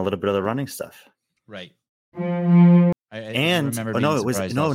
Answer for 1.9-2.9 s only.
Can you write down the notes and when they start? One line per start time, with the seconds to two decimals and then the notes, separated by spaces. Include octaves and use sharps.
2.16 F3
2.46 F3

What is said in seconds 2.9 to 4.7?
I, I and oh, no, it was no, also.